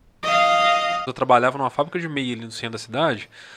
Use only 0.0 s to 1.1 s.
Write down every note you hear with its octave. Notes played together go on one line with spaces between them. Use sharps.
D#5 F5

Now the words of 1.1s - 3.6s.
Eu trabalhava numa fábrica de meia ali no centro da cidade.